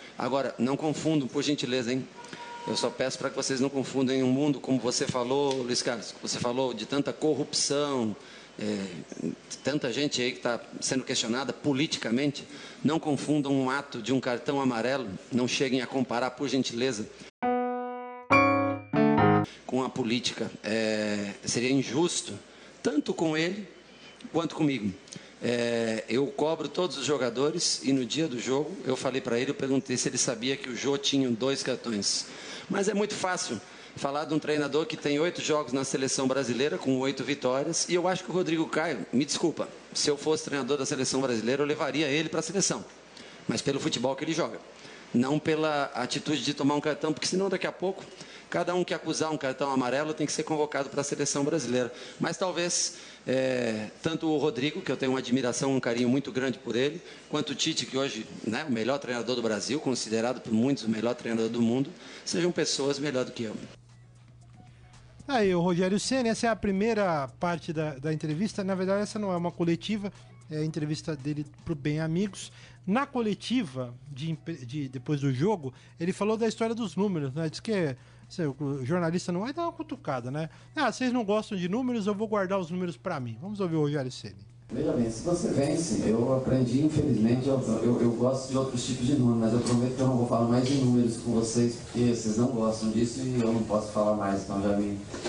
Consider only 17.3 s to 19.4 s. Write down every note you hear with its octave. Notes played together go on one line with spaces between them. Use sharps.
B3
G#2 C#4 C#6 D7
D3 A3
G#2 D#3 G#3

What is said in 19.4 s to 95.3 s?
com a política. É, seria injusto, tanto com ele quanto comigo. É, eu cobro todos os jogadores e no dia do jogo eu falei para ele, eu perguntei se ele sabia que o Jô tinha dois cartões. Mas é muito fácil falar de um treinador que tem oito jogos na seleção brasileira com oito vitórias e eu acho que o Rodrigo Caio, me desculpa, se eu fosse treinador da seleção brasileira eu levaria ele para a seleção, mas pelo futebol que ele joga, não pela atitude de tomar um cartão, porque senão daqui a pouco Cada um que acusar um cartão amarelo tem que ser convocado para a seleção brasileira. Mas talvez é, tanto o Rodrigo, que eu tenho uma admiração, um carinho muito grande por ele, quanto o Tite, que hoje é né, o melhor treinador do Brasil, considerado por muitos o melhor treinador do mundo, sejam pessoas melhor do que eu. Aí, o Rogério Senna, essa é a primeira parte da, da entrevista. Na verdade, essa não é uma coletiva, é a entrevista dele pro Bem Amigos. Na coletiva, de, de- depois do jogo, ele falou da história dos números, né? Diz que sei, o jornalista não vai dar uma cutucada, né? Ah, vocês não gostam de números, eu vou guardar os números para mim. Vamos ouvir o Rogério Senna. Veja bem, se você vence, eu aprendi, infelizmente, eu, eu, eu gosto de outros tipos de números, mas eu prometo que eu não vou falar mais de números com vocês, porque vocês não gostam disso e eu não posso falar mais, então já me